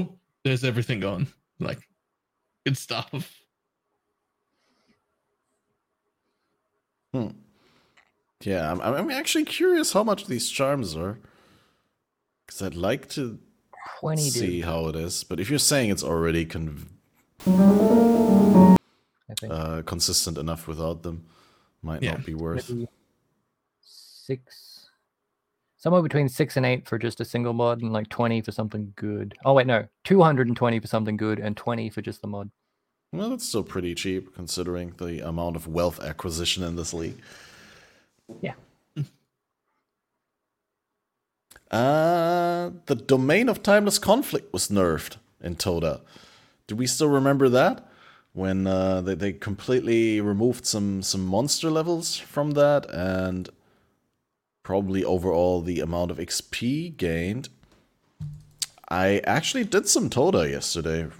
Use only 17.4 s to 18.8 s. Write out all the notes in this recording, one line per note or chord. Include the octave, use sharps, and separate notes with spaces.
F#3
G3
G#3
A3
A#3
A3
G3
G#3
F#3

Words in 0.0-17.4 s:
there's everything gone. Like good stuff. Yeah, I'm, I'm actually curious how much these charms are. Because I'd like to Twenty see dude, how it is. But if you're saying it's already con-